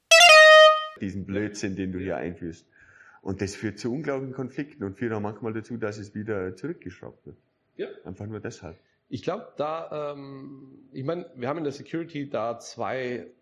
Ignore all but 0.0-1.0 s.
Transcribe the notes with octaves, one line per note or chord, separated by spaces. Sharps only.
E5
F5
D#5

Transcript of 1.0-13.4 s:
diesen Blödsinn, den du hier einführst. Und das führt zu unglaublichen Konflikten und führt auch manchmal dazu, dass es wieder zurückgeschraubt wird. Ja. Einfach nur deshalb. Ich glaube, da, ähm, ich meine, wir haben in der Security da zwei